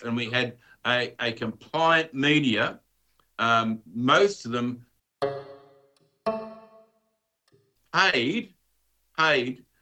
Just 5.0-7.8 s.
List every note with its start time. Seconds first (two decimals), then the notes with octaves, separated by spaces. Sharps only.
5.22 C#3
6.27 A3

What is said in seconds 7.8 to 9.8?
paid, paid